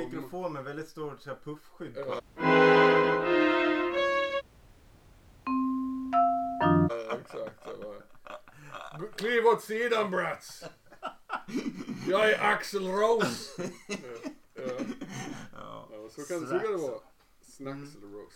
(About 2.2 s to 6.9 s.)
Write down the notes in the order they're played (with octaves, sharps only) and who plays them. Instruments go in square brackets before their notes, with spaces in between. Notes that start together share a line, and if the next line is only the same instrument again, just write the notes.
[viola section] D#3 E3 C4 G#4 B4 C6
D#4 F4 C5 E5
C#5
[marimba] C4
F5 E6
F#2 D#3 F3 D4 F4 D#6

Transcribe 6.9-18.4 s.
Ja, exakt. Kliv åt sidan brats! Jag är Axel Rose! Ja, ja. Så kan, så kan det vara. Snaxel Rose.